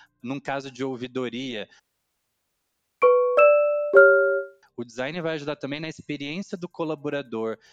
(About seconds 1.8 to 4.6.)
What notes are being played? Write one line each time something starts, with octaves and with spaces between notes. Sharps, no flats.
B4 C#6 D7
D5 E6 E7
G4 C#5 F6